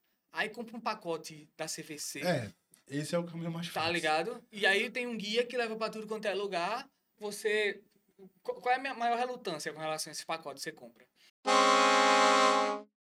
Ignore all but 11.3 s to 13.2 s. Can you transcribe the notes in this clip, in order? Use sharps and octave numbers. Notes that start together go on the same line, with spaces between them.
G#3 C4 C#4